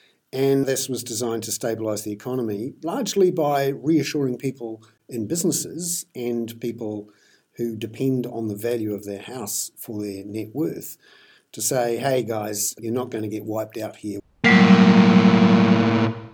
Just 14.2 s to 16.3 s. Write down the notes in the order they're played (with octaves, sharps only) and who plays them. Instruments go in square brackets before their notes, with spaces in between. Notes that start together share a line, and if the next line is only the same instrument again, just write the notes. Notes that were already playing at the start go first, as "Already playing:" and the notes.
[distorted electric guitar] A2 A#3 [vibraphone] F#3 G3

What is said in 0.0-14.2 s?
And this was designed to stabilise the economy, largely by reassuring people in businesses and people who depend on the value of their house for their net worth to say, hey guys, you're not going to get wiped out here.